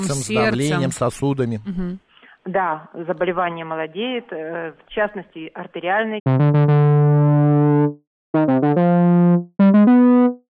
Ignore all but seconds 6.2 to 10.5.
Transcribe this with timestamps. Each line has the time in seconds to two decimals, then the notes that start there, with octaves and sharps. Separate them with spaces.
6.26 C3
6.39 D3
6.54 D3
6.68 D3
8.34 D#3
8.48 C3
8.62 D3
8.76 F3
9.59 G3
9.74 G#3
9.87 B3